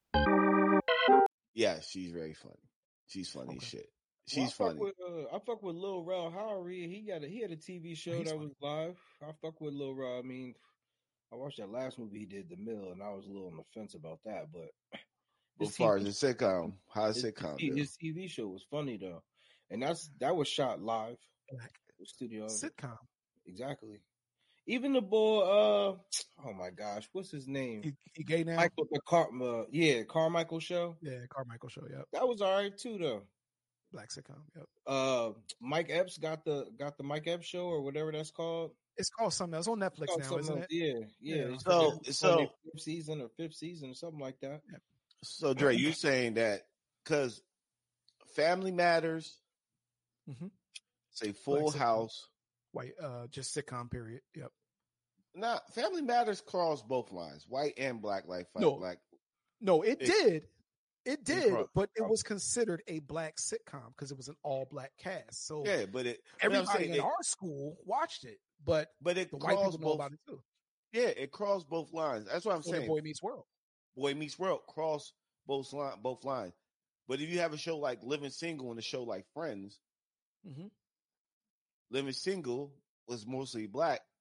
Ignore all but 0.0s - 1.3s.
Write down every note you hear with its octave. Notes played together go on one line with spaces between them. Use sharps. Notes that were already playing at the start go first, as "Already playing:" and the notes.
D2 C5 G#5 G6
G3 D#4 G4
B4 E5 C6
C4 G4 G#4 A#4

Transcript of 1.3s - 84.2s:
yeah, she's very funny. She's funny as Okay. shit. Well, She's I fuck funny. With, uh, I fuck with Lil Rel Howery. He got a he had a TV show He's that was live. I fuck with Lil Rel. I mean, I watched that last movie he did, The Mill, and I was a little on the fence about that. But As his far as the sitcom, how his, sitcom his, his TV show was funny though, and that's that was shot live. Studio sitcom. exactly. Even the boy, uh, oh my gosh, what's his name? He, he gay now. Michael the Car, uh, yeah, Carmichael show. yeah, Carmichael show. Yep, That was all right too though. Black sitcom. Yep. Uh, Mike Epps got the got the Mike Epps show or whatever that's called. It's called something else on Netflix Oh, now, isn't else. it? Yeah, yeah. Yeah. It's So- on their- so- fifth season or fifth season or something like that. So Dre, you saying that because Family Matters, mm-hmm. say Full sitcom. House. White, uh, just sitcom. Period. Yep. Nah, Family Matters cross both lines, white and black. life. No. black. No, it, It- did. It did, but it was considered a black sitcom because it was an all black cast. So Yeah, but it. but everybody saying in it- our school watched it, but but it the white crossed people know both. about it too. Yeah, it crossed both lines. That's what I'm So saying. Boy Meets World. Boy Meets World cross both line, both lines. But if you have a show like Living Single and a show like Friends, Mm-hmm. Living Single was mostly black